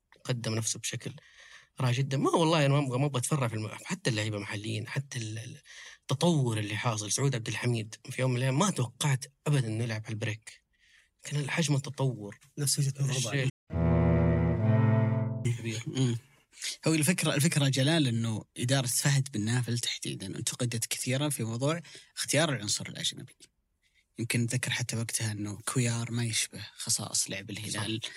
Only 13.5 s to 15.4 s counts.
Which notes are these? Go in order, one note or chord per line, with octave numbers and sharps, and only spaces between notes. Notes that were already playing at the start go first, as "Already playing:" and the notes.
E2 A#2
A2 C3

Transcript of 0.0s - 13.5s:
قدم نفسه بشكل رائع جدا ما والله أنا ما أبغى ما أبغى أتفرع في الم... حتى اللعيبة المحليين حتى ال- ال- التطور اللي حاصل سعود عبد الحميد في يوم من الأيام ما توقعت ابدا إنه يلعب على البريك كان حجم التطور نفس وجهة نظر الشيء بعد.